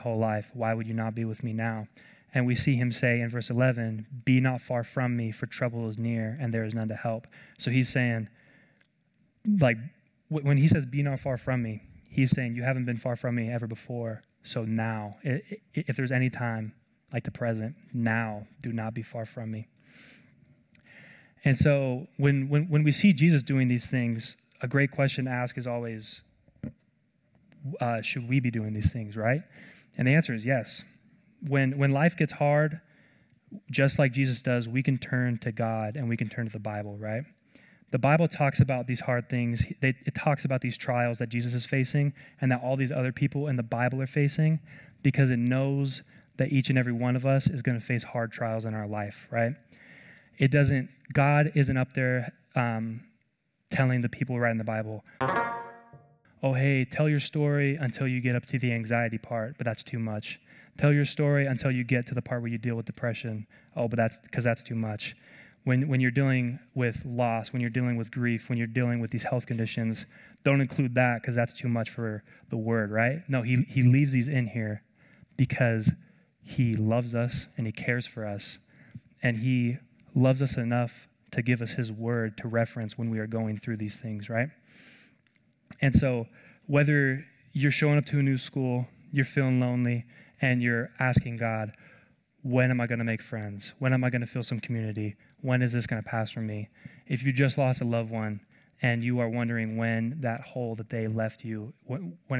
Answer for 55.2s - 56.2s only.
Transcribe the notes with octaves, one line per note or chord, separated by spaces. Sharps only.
C3
F#3
A#3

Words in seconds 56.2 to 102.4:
oh, hey, tell your story until you get up to the anxiety part, but that's too much. Tell your story until you get to the part where you deal with depression. Oh, but that's because that's too much. When, when you're dealing with loss, when you're dealing with grief, when you're dealing with these health conditions, don't include that because that's too much for the word, right? No, he, he leaves these in here because he loves us and He cares for us. And He loves us enough to give us His word to reference when we are going through these things, right? And so, whether you're showing up to a new school, you're feeling lonely, and you're asking God, when am I going to make friends? When am I going to feel some community? When is this going to pass from me? If you just lost a loved one and you are wondering when that hole that they left you, when